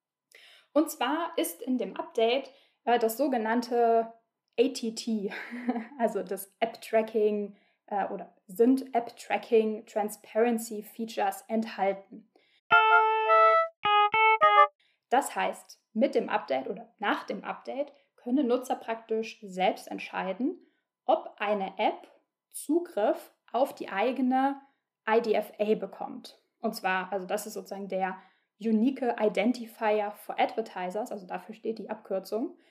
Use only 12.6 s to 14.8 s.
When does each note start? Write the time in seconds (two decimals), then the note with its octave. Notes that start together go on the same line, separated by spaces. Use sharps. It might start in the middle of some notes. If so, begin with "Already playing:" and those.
12.72 A4 F5
12.91 F5
13.28 E5
13.85 G#4
14.14 A4
14.42 G#4 D#5
14.57 D5